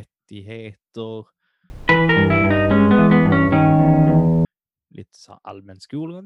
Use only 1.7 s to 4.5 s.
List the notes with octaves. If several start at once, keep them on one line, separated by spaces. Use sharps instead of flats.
E3 B4
A#4
G2
E4
G2
D#4
G#3 C#4
B3
E3
B3
G2
C#4
D#3 C#4
E2
E2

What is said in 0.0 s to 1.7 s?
rättigheter.